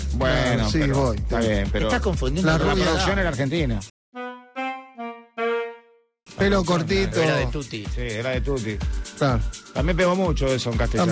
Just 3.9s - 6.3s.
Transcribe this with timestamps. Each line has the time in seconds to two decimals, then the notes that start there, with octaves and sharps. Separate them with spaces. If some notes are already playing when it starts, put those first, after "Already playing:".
4.15 B3
4.56 C4
4.97 A#3
5.37 A#3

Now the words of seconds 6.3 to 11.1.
Pelo cortito. Era de Tuti. Sí, era de Tutti. Claro. También pegó mucho eso en castellano.